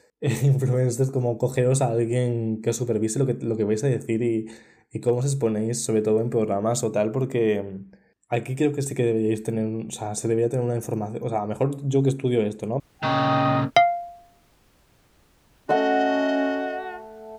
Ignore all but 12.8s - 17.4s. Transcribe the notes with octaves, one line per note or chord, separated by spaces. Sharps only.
A#2 C#3 D#5 G5
F5
A3 C#4 F#4 D#5 E5 F#5